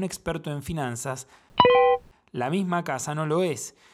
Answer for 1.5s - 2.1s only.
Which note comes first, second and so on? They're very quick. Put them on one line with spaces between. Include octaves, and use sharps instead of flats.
B5 B4 C6 G5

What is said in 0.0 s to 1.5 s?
experto en finanzas,